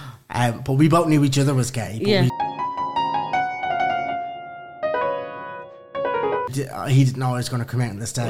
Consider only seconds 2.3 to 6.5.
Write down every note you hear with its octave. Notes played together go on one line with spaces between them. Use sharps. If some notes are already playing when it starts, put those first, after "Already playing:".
Already playing: A#5
G#5
B5
B5
A#5
G#5
F#5
F#5
F5
F#5
F5
F5
D#5
B4
C#5
C#5
B4
A#4
G#4
B4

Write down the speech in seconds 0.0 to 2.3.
Um, but we both knew each other was gay, but Yeah.